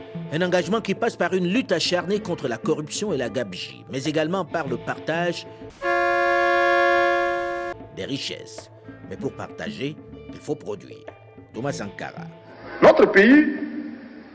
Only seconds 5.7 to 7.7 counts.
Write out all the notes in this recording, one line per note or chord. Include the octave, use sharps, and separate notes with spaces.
F4 C#5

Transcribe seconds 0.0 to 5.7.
Un engagement qui passe par une lutte acharnée contre la corruption et la gabegie, mais également par le partage